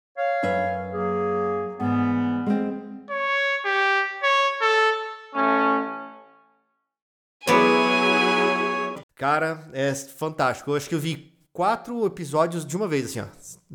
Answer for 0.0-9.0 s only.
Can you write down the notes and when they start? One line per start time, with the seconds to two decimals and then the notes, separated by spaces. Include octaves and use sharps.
0.17 C#5 F5
0.43 F#2 B4 E5
0.93 F#3 A#3 G#4
1.80 G#2 E3 G3 B3
2.46 G#3 C4
3.10 C#5
3.65 G4
4.23 C#5
4.62 A4
5.35 A1 A3 C#4
7.47 F#3 B3 E4 G#4 C#5 D5 G#5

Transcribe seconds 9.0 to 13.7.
E, cara, é fantástico. Eu acho que eu vi quatro episódios de uma vez, assim, ó.